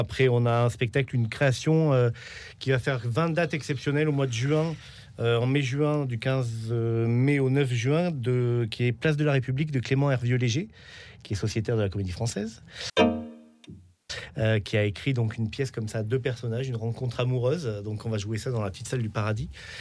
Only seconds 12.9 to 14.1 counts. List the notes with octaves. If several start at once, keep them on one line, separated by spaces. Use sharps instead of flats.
A#3 D#4 A4 C5